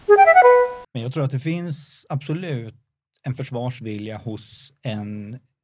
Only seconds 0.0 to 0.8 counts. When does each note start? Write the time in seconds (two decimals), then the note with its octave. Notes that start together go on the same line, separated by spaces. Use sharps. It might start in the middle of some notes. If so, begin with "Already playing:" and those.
0.08 G#4
0.17 G5
0.26 E5
0.34 F#5
0.43 B4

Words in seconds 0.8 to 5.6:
Men jag tror att det finns absolut en försvarsvilja hos en